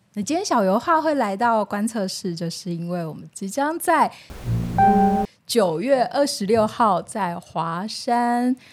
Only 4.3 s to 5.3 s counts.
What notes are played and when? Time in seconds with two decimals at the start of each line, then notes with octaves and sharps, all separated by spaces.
4.43 A#1
4.78 G3 G#3 G5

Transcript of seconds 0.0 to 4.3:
那今天小油画会来到观测室，就是因为我们即将在